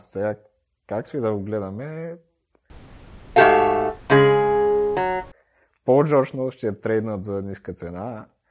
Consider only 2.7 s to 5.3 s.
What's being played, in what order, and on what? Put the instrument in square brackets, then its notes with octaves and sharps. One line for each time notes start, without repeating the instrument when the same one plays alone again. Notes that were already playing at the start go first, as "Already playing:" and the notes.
[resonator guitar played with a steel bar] G#2 A3 F#4 G4 A4 F5
C#3 G#3 G#4
F#3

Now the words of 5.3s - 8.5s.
Пол Джордж ще е трейднат за ниска цена.